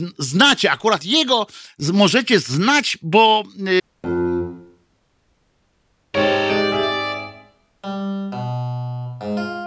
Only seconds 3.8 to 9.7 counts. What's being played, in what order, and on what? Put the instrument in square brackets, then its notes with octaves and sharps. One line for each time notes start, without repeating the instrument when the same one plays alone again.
[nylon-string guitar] F2
[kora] G#2 C4 [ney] G4 [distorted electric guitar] A4 A#4 [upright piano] C#5
[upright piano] G#3 [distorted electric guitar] D5
[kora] G#4 [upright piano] E5
[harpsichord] G3
B2
G#2
F4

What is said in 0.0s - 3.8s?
znacie akurat jego, możecie znać, bo